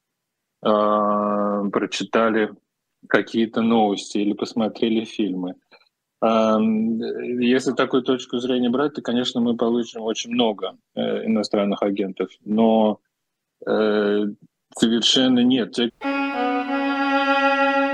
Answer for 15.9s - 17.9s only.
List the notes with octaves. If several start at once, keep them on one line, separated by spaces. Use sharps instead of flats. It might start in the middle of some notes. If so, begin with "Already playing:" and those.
C#4
B3
C#4